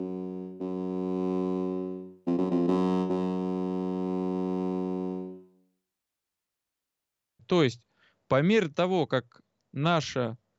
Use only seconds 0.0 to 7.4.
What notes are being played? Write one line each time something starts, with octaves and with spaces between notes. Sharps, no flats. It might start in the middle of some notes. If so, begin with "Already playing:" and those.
Already playing: F#2
F#2
F2
F#2
F2
F#2
F#2